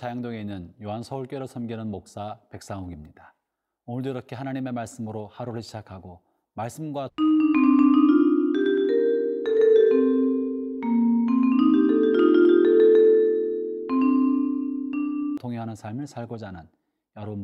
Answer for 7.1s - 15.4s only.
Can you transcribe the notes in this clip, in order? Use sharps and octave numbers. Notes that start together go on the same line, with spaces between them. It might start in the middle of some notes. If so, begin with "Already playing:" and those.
D#4
D4
C4
D4
D4
D#4
F4
G4
G4
G4
A#4
A4
A#4
A4
G4
C4
A#3
C4
C4
D4
D#4
G4
A4
G4
F4
D#4
F4
F4
G4
A4
A4
A4
C4
D4
D4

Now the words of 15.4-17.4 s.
동행하는 삶을 살고자 하는 여러분